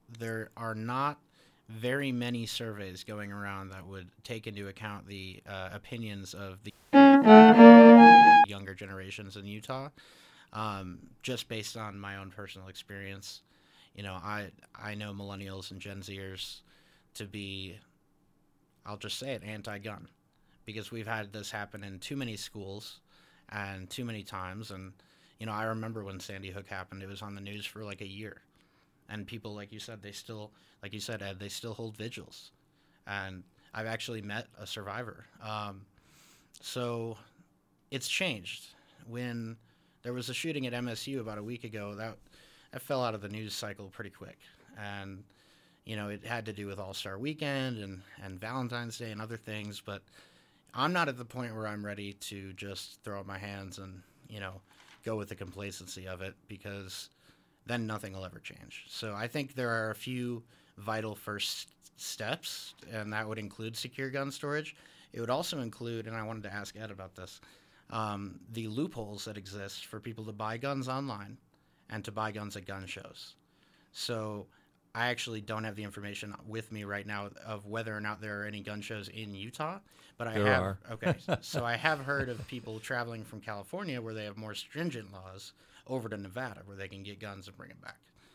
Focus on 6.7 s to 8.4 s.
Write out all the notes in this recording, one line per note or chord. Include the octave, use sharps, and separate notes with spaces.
C#4
A3 F#5
A#3 D5
G#5